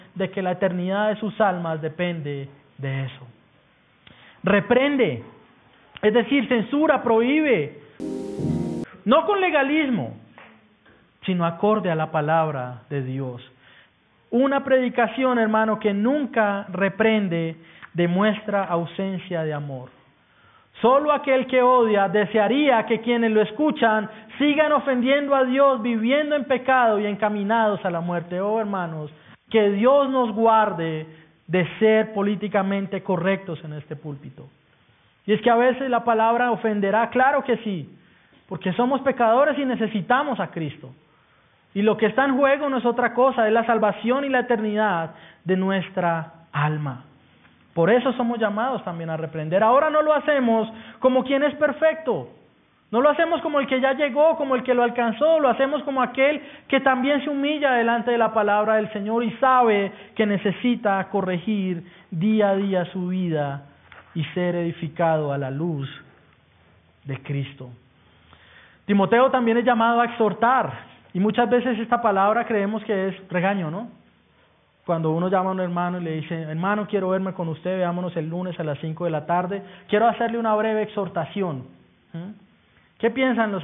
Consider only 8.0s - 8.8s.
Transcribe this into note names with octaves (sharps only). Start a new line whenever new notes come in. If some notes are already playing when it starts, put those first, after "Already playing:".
Already playing: F3 G#3 C4 D#4 G4
F2 D#3 A#3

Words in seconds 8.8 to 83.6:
no con legalismo, sino acorde a la palabra de Dios. Una predicación, hermano, que nunca reprende, demuestra ausencia de amor. Solo aquel que odia desearía que quienes lo escuchan sigan ofendiendo a Dios, viviendo en pecado y encaminados a la muerte. Oh, hermanos, que Dios nos guarde de ser políticamente correctos en este púlpito. Y es que a veces la palabra ofenderá, claro que sí, porque somos pecadores y necesitamos a Cristo. Y lo que está en juego no es otra cosa, es la salvación y la eternidad de nuestra alma. Por eso somos llamados también a reprender. Ahora no lo hacemos como quien es perfecto. No lo hacemos como el que ya llegó, como el que lo alcanzó, lo hacemos como aquel que también se humilla delante de la palabra del Señor y sabe que necesita corregir día a día su vida y ser edificado a la luz de Cristo. Timoteo también es llamado a exhortar y muchas veces esta palabra creemos que es regaño, ¿no? Cuando uno llama a un hermano y le dice, hermano, quiero verme con usted, veámonos el lunes a las 5 de la tarde, quiero hacerle una breve exhortación. ¿Qué piensan los